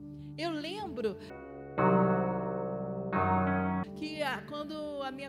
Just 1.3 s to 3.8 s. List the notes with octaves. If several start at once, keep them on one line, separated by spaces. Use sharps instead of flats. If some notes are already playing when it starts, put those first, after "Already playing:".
Already playing: C#2 C#3 F#4
C2 C3 D#3 F#3 F#4
F#2 D#3 F#3 D#4
C#4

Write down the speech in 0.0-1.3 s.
Eu lembro